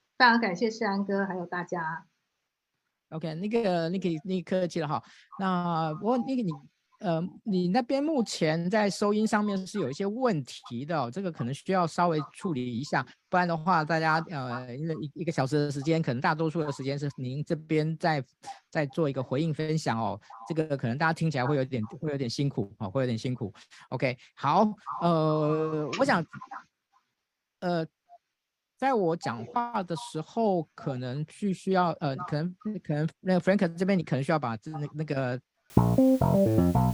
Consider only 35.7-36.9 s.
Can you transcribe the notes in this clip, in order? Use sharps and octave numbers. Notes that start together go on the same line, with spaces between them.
A#1
C4
F1
G3
A2
F2
B1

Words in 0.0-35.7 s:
非常感谢世安哥还有大家。OK，那个 Niki，你客气了哈。那我那个你。呃，你那边目前在收音上面是有一些问题的，这个可能需要稍微处理一下，不然的话，大家呃，因为一一个小时的时间，可能大多数的时间是您这边在在做一个回应分享哦，这个可能大家听起来会有点会有点辛苦啊，会有点辛苦。OK，好，呃，我想，呃，在我讲话的时候，可能需需要呃，可能可能那个 Frank 这边你可能需要把这那那个。